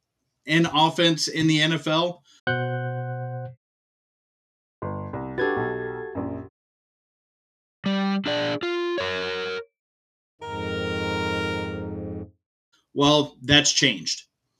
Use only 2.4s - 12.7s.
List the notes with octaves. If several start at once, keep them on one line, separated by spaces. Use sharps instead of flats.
B2 C5 F#5 F#6 G6
G1
C2
D4 F#4 G4 A4 B4 G#6 A6
B1
A#1 F#2
G3
D4 G#4 D5
F4
A#4 C#5
F2 G#2 D#3 A#4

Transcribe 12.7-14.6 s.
Well, that's changed